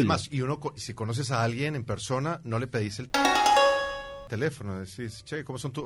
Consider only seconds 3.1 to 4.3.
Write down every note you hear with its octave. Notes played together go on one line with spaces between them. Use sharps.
C#4
F#4
G#4
G#4
C#5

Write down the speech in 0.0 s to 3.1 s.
es más, y uno, co- si conoces a alguien en persona, no le pedís el